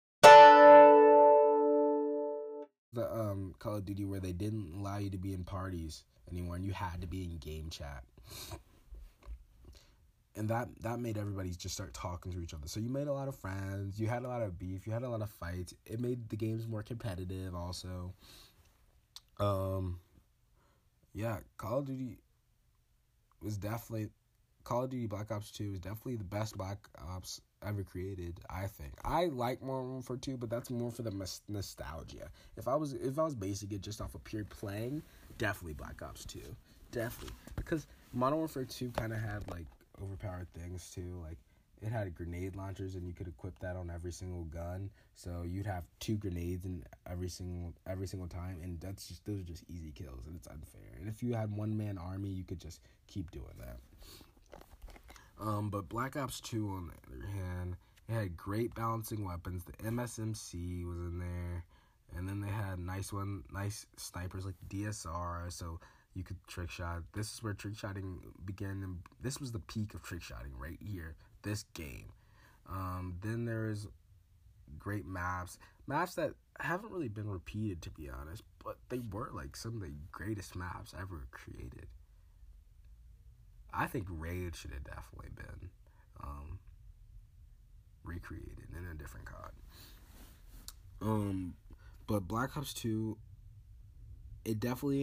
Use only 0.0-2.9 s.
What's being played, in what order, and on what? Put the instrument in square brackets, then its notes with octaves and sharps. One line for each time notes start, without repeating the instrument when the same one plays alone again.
[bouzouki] D4 A4 B4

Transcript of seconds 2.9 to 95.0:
the um Call of Duty where they didn't allow you to be in parties anymore and you had to be in game chat and that that made everybody just start talking to each other so you made a lot of friends you had a lot of beef you had a lot of fights it made the games more competitive also um yeah call of duty was definitely call of duty black ops 2 is definitely the best black ops ever created. I think I like Modern Warfare Two, but that's more for the nostalgia. If I was if I was basing it just off of pure playing, definitely Black Ops Two, definitely because Modern Warfare Two kind of had like overpowered things too, like. It had grenade launchers, and you could equip that on every single gun. So you'd have two grenades in every single every single time, and that's just those are just easy kills, and it's unfair. And if you had one man army, you could just keep doing that. Um, but Black Ops 2, on the other hand, it had great balancing weapons. The MSMC was in there, and then they had nice one, nice snipers like DSR, so you could trick shot. This is where trick shotting began. This was the peak of trick shotting right here. This game. Um, then there is great maps, maps that haven't really been repeated to be honest, but they were like some of the greatest maps ever created. I think Raid should have definitely been um, recreated in a different COD. Um, but Black Ops Two, it definitely